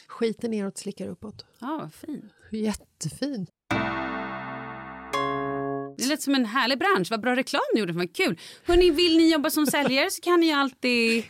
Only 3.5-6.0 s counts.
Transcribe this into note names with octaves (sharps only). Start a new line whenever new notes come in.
C2 A3 E4
C#3 C#5 C6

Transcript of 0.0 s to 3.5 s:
Skiter neråt, slickar uppåt. Ja, vad fint. Jättefint.